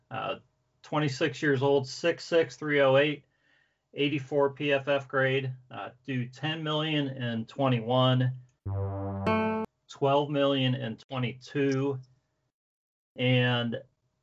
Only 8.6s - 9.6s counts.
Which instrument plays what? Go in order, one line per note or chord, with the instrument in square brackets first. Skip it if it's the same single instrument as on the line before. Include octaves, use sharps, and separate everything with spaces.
[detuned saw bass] G2
[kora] A3